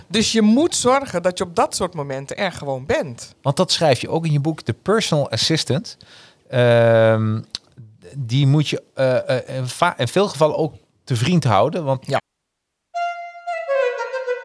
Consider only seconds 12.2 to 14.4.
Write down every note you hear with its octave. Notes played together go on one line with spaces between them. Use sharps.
F5
F5
E5
C#5
C5
B4
A#4
C5
B4